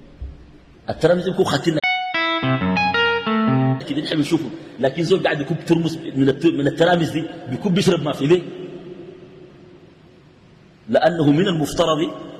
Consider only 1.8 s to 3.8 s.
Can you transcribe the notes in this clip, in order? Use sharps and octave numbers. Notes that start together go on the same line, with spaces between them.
F#5
E4
C3
F#2
G#5
A#4
A3
C3